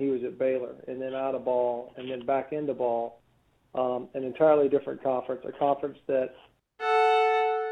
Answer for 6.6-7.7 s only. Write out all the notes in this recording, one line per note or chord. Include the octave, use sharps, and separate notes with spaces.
A4 F#5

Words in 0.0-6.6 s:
he was at Baylor, and then out of ball, and then back into ball. Um, an entirely different conference, a conference that